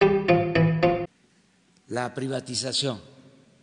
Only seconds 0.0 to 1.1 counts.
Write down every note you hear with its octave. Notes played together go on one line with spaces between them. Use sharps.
G3 G4
F3 F4
E3 E4
F3 F4